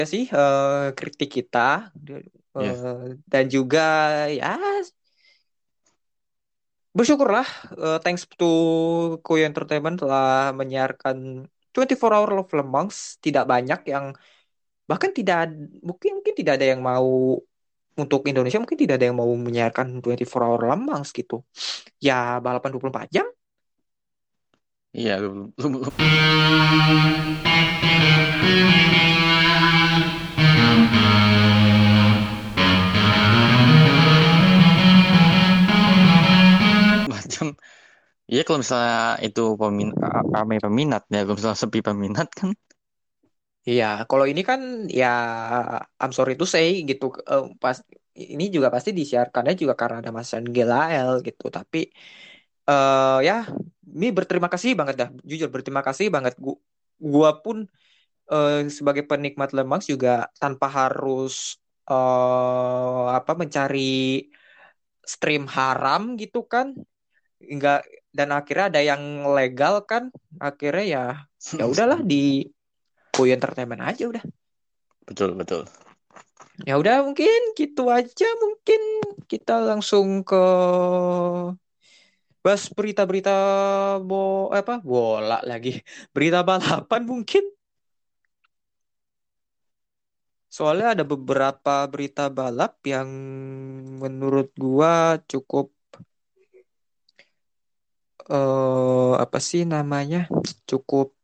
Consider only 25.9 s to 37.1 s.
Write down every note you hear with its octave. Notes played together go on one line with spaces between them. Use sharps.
D#3
E3
E3
D#3
F#3
E3
E3
D#3
A#2
G#2
F#2
G#2
G#2
A#2
B2
D#3
C#3
E3
D#3
E3
F#3
E3
F#3
F#3
E3
F#3
G#3
F#3
E3
F#3
G#3